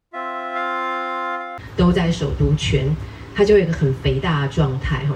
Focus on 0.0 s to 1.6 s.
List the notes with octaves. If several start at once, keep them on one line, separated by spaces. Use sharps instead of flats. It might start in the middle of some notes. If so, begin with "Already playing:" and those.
C4 F4 E5
F5
F5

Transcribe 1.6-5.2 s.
都在首都圈，它就有一个很肥大的状态哈。